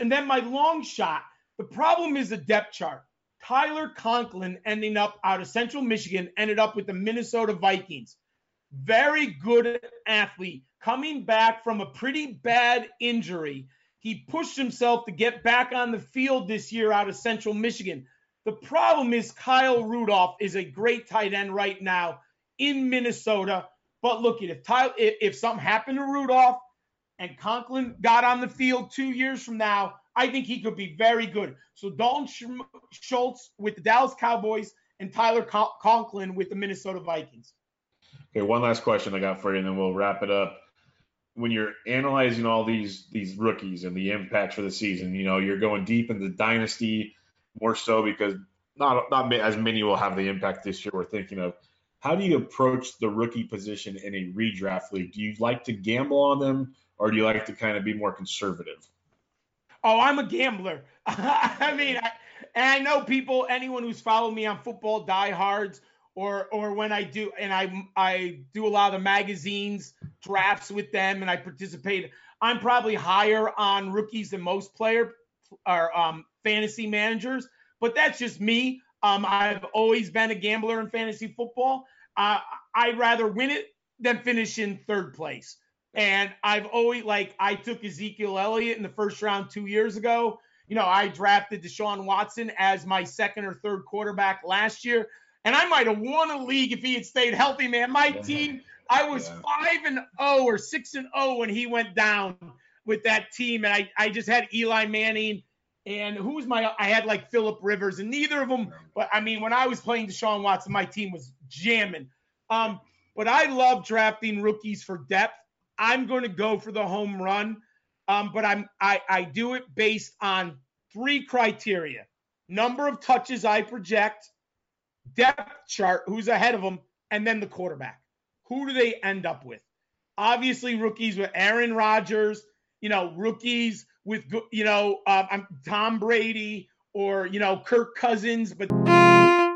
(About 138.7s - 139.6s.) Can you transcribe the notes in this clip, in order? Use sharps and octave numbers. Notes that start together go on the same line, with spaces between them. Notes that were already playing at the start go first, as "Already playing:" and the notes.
Already playing: C3 F3 G#3
F4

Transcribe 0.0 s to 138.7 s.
And then my long shot. The problem is the depth chart. Tyler Conklin ending up out of Central Michigan ended up with the Minnesota Vikings. Very good athlete coming back from a pretty bad injury. He pushed himself to get back on the field this year out of Central Michigan. The problem is Kyle Rudolph is a great tight end right now in Minnesota. But look if Tyler, if, if something happened to Rudolph and Conklin got on the field two years from now, I think he could be very good. So Dalton Schultz with the Dallas Cowboys and Tyler Conklin with the Minnesota Vikings. Okay, one last question I got for you, and then we'll wrap it up. When you're analyzing all these these rookies and the impacts for the season, you know you're going deep into dynasty more so because not not as many will have the impact this year. We're thinking of how do you approach the rookie position in a redraft league? Do you like to gamble on them, or do you like to kind of be more conservative? Oh, I'm a gambler. I mean, I, and I know people, anyone who's followed me on football diehards, or or when I do, and I I do a lot of magazines drafts with them, and I participate. I'm probably higher on rookies than most player or um, fantasy managers, but that's just me. Um, I've always been a gambler in fantasy football. Uh, I'd rather win it than finish in third place. And I've always like I took Ezekiel Elliott in the first round two years ago. You know, I drafted Deshaun Watson as my second or third quarterback last year, and I might have won a league if he had stayed healthy. Man, my yeah. team, I was yeah. five and zero oh or six and zero oh when he went down with that team, and I I just had Eli Manning. And who was my? I had like Philip Rivers, and neither of them. But I mean, when I was playing Deshaun Watson, my team was jamming. Um, but I love drafting rookies for depth. I'm going to go for the home run, um, but I'm I, I do it based on three criteria: number of touches I project, depth chart, who's ahead of them, and then the quarterback. Who do they end up with? Obviously, rookies with Aaron Rodgers. You know, rookies with you know uh, Tom Brady or you know Kirk Cousins, but